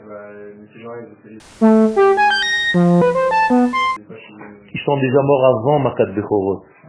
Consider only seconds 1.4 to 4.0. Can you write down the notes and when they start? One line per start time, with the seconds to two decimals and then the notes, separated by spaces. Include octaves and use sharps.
1.61 A3
1.96 G4
2.17 G#5
2.30 G6
2.42 A#6
2.74 F3
3.02 B4
3.15 C5
3.31 A5
3.50 B3
3.73 C6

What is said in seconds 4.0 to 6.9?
Ils sont déjà morts avant Makat Bechorot,